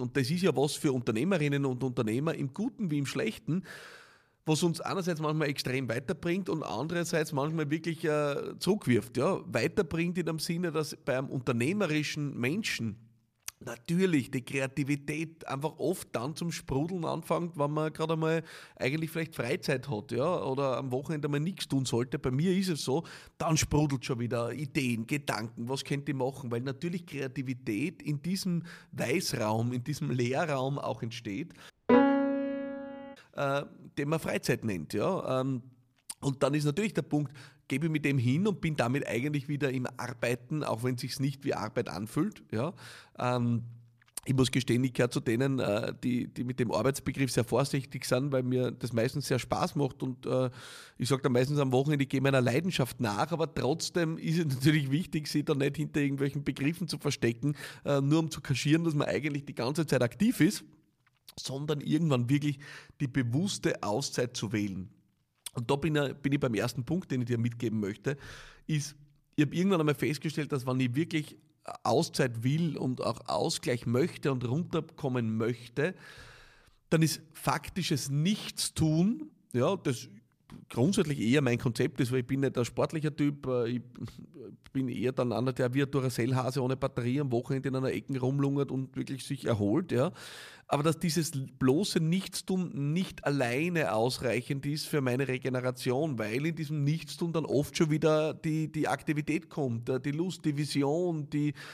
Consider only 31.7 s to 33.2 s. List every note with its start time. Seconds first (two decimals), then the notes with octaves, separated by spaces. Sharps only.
31.89 B3
31.94 C#4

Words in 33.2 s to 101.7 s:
äh, den man Freizeit nennt, ja. Ähm, und dann ist natürlich der Punkt, gebe ich mit dem hin und bin damit eigentlich wieder im Arbeiten, auch wenn es sich nicht wie Arbeit anfühlt. Ja. Ähm, ich muss gestehen, ich gehöre zu denen, äh, die, die mit dem Arbeitsbegriff sehr vorsichtig sind, weil mir das meistens sehr Spaß macht und äh, ich sage dann meistens am Wochenende, ich gehe meiner Leidenschaft nach, aber trotzdem ist es natürlich wichtig, sich da nicht hinter irgendwelchen Begriffen zu verstecken, äh, nur um zu kaschieren, dass man eigentlich die ganze Zeit aktiv ist, sondern irgendwann wirklich die bewusste Auszeit zu wählen. Und da bin, bin ich beim ersten Punkt, den ich dir mitgeben möchte, ist, ich habe irgendwann einmal festgestellt, dass wenn ich wirklich Auszeit will und auch Ausgleich möchte und runterkommen möchte, dann ist faktisches Nichtstun, ja, das grundsätzlich eher mein Konzept ist, weil ich bin nicht ein sportlicher Typ, äh, ich bin eher dann einer, der wie ein Duracell-Hase ohne Batterie am Wochenende in einer Ecke rumlungert und wirklich sich erholt, ja. Aber dass dieses bloße Nichtstun nicht alleine ausreichend ist für meine Regeneration, weil in diesem Nichtstun dann oft schon wieder die, die Aktivität kommt, äh, die Lust, die Vision, die,